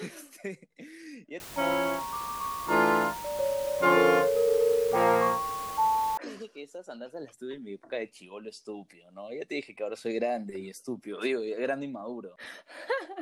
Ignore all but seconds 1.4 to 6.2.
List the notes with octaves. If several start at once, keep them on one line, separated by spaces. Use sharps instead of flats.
F3 C#4 E4 A#5
C#6
A#5
D6
D6
C#6
E3 A3 D4 F4 A#5
D5
C#5
D5
D3 F3 C#4 F4 A4
A#4
C#5
C#5
A#4
A4
A#4
A#2 F3 A#3 G5
C#6
A5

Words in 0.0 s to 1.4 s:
este, ya